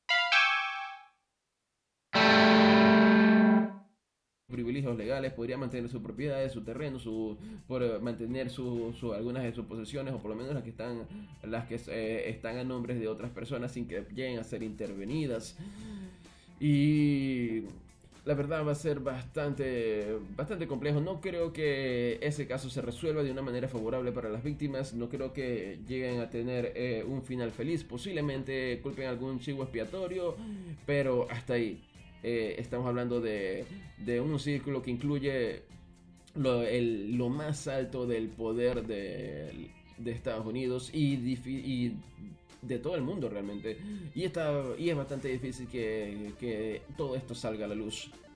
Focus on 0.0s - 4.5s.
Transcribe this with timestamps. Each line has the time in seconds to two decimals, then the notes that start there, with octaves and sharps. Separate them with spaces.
0.09 F5 B5
0.32 G5 G#5 C#6 D6 E6
2.15 G3 A3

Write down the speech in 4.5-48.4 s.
privilegios legales, podría mantener sus propiedades, su terreno, su, por mantener su, algunas de sus posesiones o por lo menos las que están, las que eh, están a nombres de otras personas sin que a ser intervenidas. Y la verdad va a ser bastante, bastante complejo. No creo que ese caso se resuelva de una manera favorable para las víctimas. No creo que lleguen a tener eh, un final feliz. Posiblemente culpen algún chivo expiatorio, pero hasta ahí. Eh, estamos hablando de, de, un círculo que incluye lo, el, lo más alto del poder de, de Estados Unidos y, de todo el mundo realmente. Y, está, y es bastante difícil que, que todo esto salga a la luz.